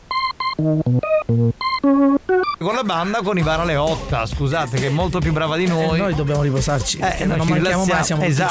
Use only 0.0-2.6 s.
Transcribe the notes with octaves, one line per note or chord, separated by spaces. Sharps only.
C6
C6
D#3
B2
D#5
A#2
C6
C#4
F#4
D6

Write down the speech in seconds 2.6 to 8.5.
con la banda con Ivara Leotta, scusate, che è molto più brava di noi. Eh, noi dobbiamo riposarci. perché noi non ci manchiamo mai, siamo esatto.